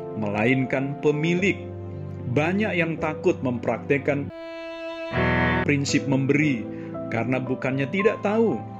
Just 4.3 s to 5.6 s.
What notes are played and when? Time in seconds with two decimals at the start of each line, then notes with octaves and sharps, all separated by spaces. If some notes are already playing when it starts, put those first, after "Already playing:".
Already playing: E4
5.11 E2 B2 F#3